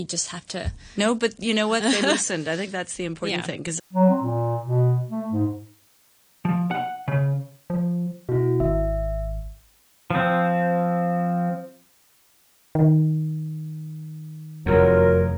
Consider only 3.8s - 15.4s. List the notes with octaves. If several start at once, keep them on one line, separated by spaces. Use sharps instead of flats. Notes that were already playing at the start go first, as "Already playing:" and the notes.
F#3
C4
A#2
B2
A3
G#2
F3
F#5
C#3
F3
B2 E4 F#4
G#1 E5
F3 C4
D#3
F1 E2 F#3 F4 A#4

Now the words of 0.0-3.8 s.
just have to. No, but you know what? They listened. I think that's the important Yeah. thing because